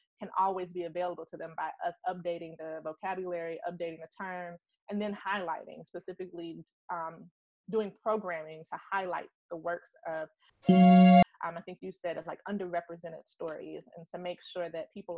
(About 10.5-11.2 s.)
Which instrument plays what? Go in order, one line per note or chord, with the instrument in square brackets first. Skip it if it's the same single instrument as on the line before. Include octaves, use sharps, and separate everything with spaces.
[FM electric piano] F#3 [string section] C#5 F5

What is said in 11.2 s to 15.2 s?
um, i think you said it's like underrepresented stories and to make sure that people